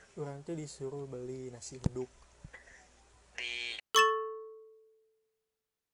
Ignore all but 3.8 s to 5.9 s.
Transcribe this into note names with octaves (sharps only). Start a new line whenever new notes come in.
A4 C#6 A6 E7